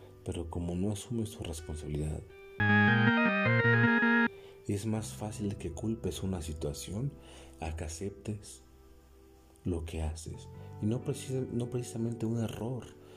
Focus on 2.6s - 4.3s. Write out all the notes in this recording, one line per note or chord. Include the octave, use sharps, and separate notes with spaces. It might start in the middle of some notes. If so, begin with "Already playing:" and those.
Already playing: G#2 G#5
G#3
A#2 G5
A#3
D#5
G3
A#2 C5
A#2 A#4
G#4
A#3 G#4
A#3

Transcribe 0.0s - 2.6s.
Pero como no asumes tu responsabilidad,